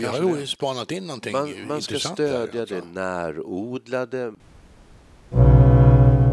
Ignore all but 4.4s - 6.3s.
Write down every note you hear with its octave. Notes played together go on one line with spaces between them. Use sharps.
B1 C#3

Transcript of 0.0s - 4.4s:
Vi har ju spanat in någonting Man, man ska intressant stödja här, alltså. det närodlade.